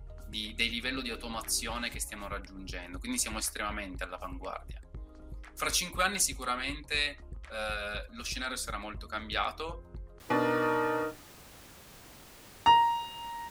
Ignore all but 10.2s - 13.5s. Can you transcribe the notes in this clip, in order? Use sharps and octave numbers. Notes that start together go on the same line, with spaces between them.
B2 D4 D#4 A#4
A#5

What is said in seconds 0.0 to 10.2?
di, del livello di automazione che stiamo raggiungendo, quindi siamo estremamente all'avanguardia. Fra cinque anni sicuramente eh, lo scenario sarà molto cambiato.